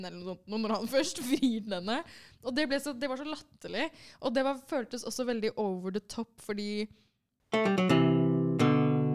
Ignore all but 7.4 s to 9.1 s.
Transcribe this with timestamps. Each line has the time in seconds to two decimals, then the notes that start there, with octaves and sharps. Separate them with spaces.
7.53 A3
7.65 G3
7.78 F#3
7.89 C3 E3
8.59 B2 D3